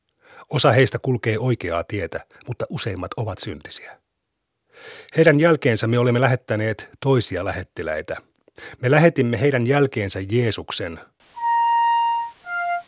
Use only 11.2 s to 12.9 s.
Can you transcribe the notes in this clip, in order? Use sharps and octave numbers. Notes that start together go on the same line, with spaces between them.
A#5
F5